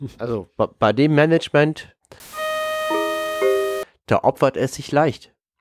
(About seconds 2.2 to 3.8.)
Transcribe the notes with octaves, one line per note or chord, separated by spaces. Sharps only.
D#5
E4 G#4
G4 C5